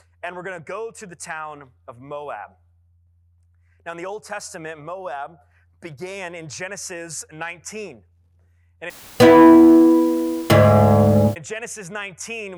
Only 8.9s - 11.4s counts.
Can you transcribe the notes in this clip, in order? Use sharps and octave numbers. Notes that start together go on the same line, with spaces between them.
B3 E4
D2 G#2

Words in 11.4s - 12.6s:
in Genesis 19,